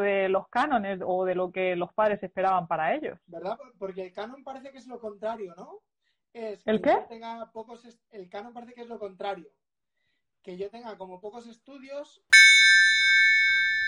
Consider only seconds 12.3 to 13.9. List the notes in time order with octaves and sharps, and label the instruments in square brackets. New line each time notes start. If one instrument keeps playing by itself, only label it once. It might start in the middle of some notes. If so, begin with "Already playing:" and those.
[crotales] G6 A6 C#7